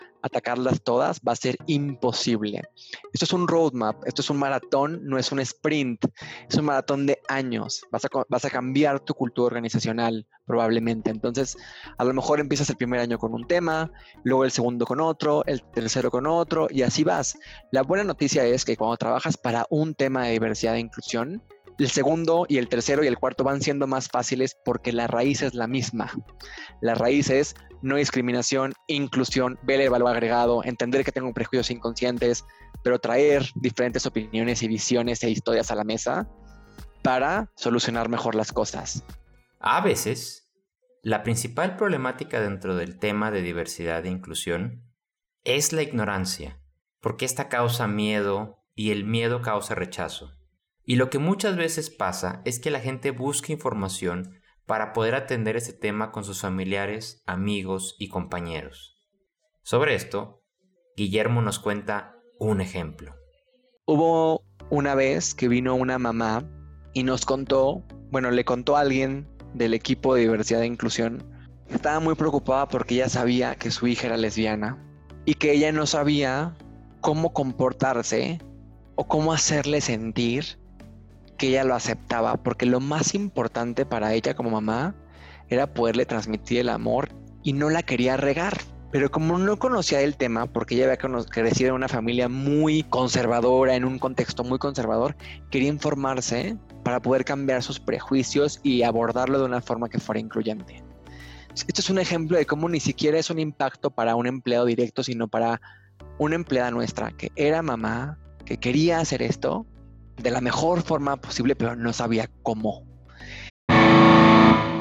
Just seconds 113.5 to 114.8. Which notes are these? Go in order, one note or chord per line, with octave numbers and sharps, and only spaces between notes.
E2 A2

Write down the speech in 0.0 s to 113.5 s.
atacarlas todas va a ser imposible. Esto es un roadmap, esto es un maratón, no es un sprint, es un maratón de años. Vas a, vas a cambiar tu cultura organizacional probablemente. Entonces, a lo mejor empiezas el primer año con un tema, luego el segundo con otro, el tercero con otro y así vas. La buena noticia es que cuando trabajas para un tema de diversidad e inclusión, el segundo y el tercero y el cuarto van siendo más fáciles porque la raíz es la misma. La raíz es no discriminación, inclusión, ver el valor agregado, entender que tengo prejuicios inconscientes, pero traer diferentes opiniones y visiones e historias a la mesa para solucionar mejor las cosas. A veces, la principal problemática dentro del tema de diversidad e inclusión es la ignorancia, porque esta causa miedo y el miedo causa rechazo. Y lo que muchas veces pasa es que la gente busca información para poder atender ese tema con sus familiares, amigos y compañeros. Sobre esto, Guillermo nos cuenta un ejemplo. Hubo una vez que vino una mamá y nos contó, bueno, le contó a alguien del equipo de diversidad e inclusión, estaba muy preocupada porque ella sabía que su hija era lesbiana y que ella no sabía cómo comportarse o cómo hacerle sentir que ella lo aceptaba, porque lo más importante para ella como mamá era poderle transmitir el amor y no la quería regar. Pero como no conocía el tema, porque ella había crecido en una familia muy conservadora, en un contexto muy conservador, quería informarse para poder cambiar sus prejuicios y abordarlo de una forma que fuera incluyente. Esto es un ejemplo de cómo ni siquiera es un impacto para un empleado directo, sino para una empleada nuestra que era mamá, que quería hacer esto de la mejor forma posible, pero no sabía cómo.